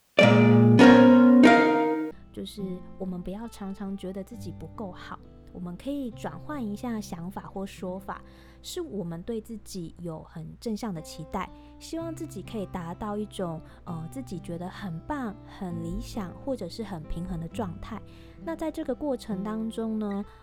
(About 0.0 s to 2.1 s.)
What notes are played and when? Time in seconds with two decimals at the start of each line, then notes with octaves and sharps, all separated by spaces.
0.19 A#2 G#3 D5
0.79 B3 C#4 A#4 C5 C#5
1.43 D#4 A#4 F5